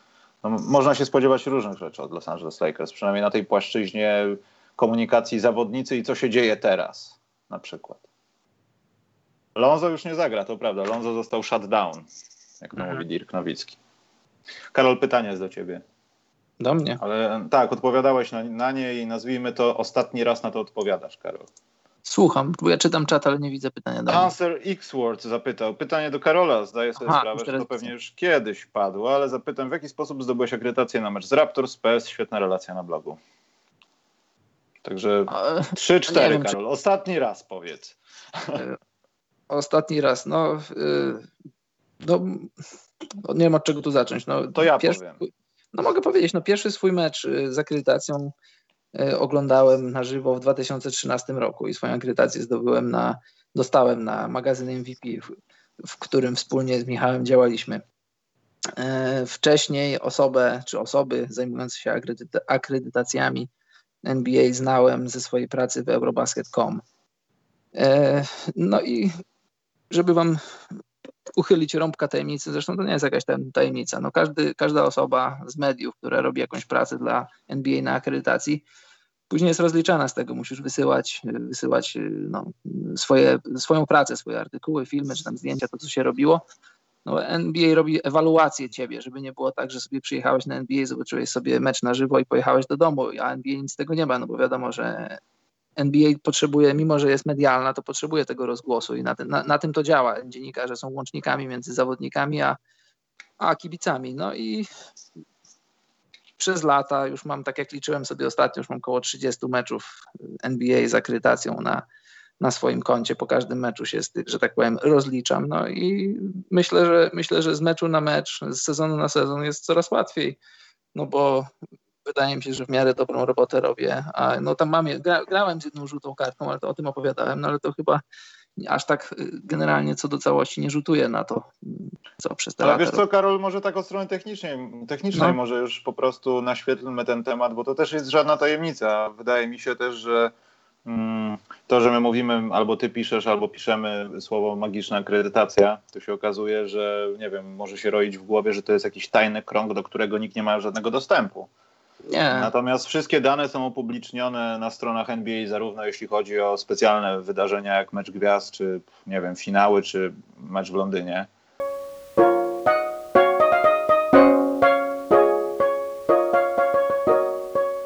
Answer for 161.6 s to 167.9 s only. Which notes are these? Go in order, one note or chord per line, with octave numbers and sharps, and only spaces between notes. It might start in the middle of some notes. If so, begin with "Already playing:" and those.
Already playing: C#5
F4 A#4 C#5
D#5 F#5
F#4 C#5 F5
D#5
F5
D#5
D#5
C#4 F#4 C5 D#5 F#5
C#5 F5
F4 G#4 C#5 D#5
C#5
F4 A#4 C#5 D#5
C#5 F5
C#5 F5
C#5
C#5
F#4 A#4 C#5 D#5
C#5